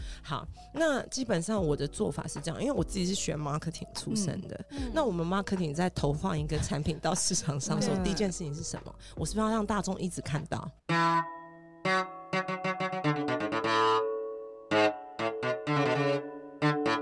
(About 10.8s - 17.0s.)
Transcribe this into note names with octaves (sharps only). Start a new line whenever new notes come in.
E3
F#3
F#3
F#3
F#3
F#3
F#3
D3
C#3
B2
G#2
A2
A2
G#2
A2
B2
D3
C#3
B2
C#3
D3
A2